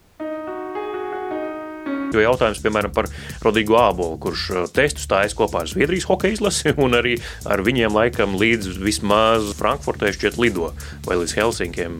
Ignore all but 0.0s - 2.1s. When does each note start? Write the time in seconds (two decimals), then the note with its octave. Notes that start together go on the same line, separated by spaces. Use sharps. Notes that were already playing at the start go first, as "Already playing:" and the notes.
0.20 D#4
0.47 F#4
0.75 G#4
0.94 F#4
1.12 F#4
1.31 D#4
1.86 C#4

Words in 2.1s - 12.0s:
Jo jautājums, piemēram, par Rodīgu Ābolu, kurš uh, testu stājas kopā ar Zviedrijas hokeja izlasi un arī ar viņiem laikam līdz vismaz Frankfurtē šķiet lido vai līdz Helsinkiem.